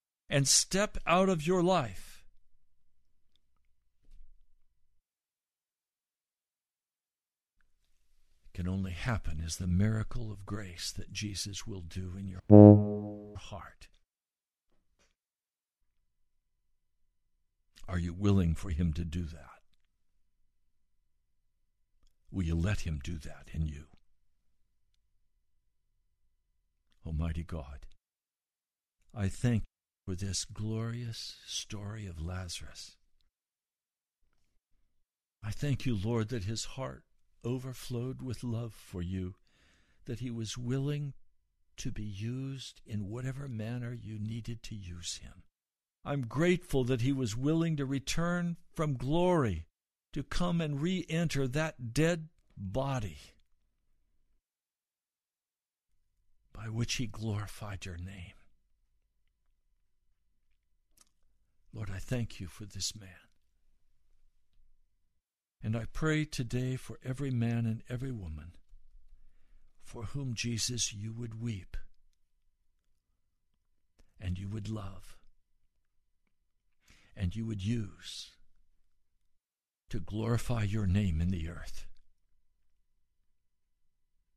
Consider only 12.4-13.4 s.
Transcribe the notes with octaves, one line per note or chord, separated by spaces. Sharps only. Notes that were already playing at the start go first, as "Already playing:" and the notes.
G#2